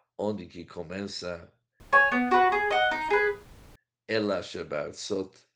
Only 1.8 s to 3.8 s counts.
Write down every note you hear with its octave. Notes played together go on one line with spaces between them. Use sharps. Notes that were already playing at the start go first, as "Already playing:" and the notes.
C#5 G#5
B3
F#4 B4
G#4
D#5 F#5
D#4
G#4 B4